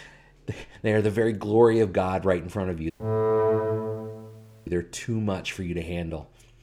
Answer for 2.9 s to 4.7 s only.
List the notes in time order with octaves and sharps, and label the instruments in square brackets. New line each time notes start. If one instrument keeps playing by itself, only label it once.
[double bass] A2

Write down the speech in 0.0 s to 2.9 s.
they are the very glory of God right in front of you.